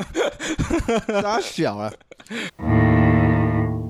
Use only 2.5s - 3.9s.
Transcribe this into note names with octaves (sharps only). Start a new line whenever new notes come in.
D#2 A2